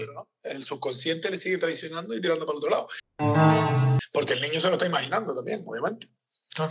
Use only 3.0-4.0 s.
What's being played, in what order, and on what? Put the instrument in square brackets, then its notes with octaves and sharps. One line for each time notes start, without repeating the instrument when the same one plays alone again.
[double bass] A2 [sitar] D3
[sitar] D#3
A3
[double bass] C3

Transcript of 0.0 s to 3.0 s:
pero no. El subconsciente le sigue traicionando y tirando para el otro lado.